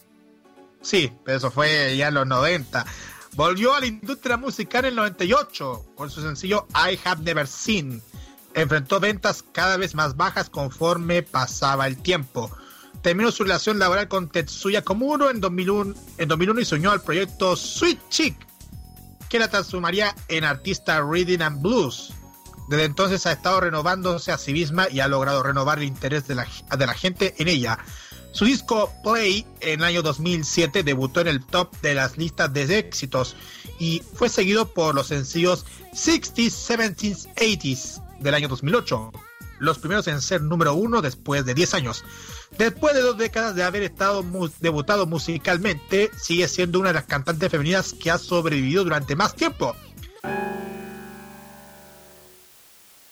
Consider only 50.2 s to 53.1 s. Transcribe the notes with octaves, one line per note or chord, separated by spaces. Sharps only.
D2 G3 G#5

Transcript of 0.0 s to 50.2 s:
Sí, pero eso fue ya en los 90. Volvió a la industria musical en el 98 con su sencillo I Have Never Seen. Enfrentó ventas cada vez más bajas conforme pasaba el tiempo. Terminó su relación laboral con Tetsuya Komuro en 2001, en 2001 y se unió al proyecto Sweet Chick, que la transformaría en artista Reading and Blues. Desde entonces ha estado renovándose a sí misma y ha logrado renovar el interés de la, de la gente en ella. Su disco Play en el año 2007 debutó en el top de las listas de éxitos y fue seguido por los sencillos 60s, 70s, 80s del año 2008, los primeros en ser número uno después de 10 años. Después de dos décadas de haber estado mu- debutado musicalmente, sigue siendo una de las cantantes femeninas que ha sobrevivido durante más tiempo.